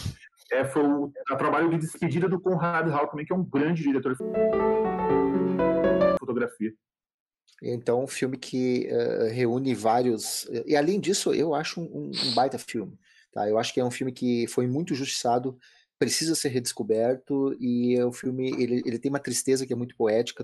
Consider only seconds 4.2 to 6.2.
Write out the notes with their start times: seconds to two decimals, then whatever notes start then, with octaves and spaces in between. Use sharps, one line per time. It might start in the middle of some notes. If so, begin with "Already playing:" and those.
Already playing: F#3 A3
4.34 A3 E5
4.53 G4
4.60 A3 A4
4.84 F#3 F#4
4.99 A4
5.09 C#3 G4
5.34 F#3
5.59 E4 B4
5.84 F#3 C#5
6.01 D5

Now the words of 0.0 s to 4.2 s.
É, foi o, trabalho de despedida do Conrad também, que é um grande diretor de